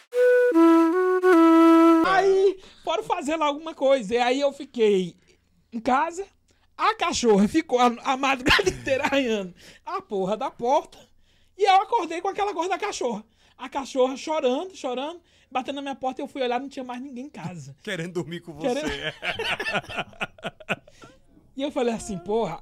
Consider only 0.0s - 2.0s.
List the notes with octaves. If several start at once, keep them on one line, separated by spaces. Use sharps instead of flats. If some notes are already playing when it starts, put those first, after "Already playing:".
B4
E4
F#4
F#4
E4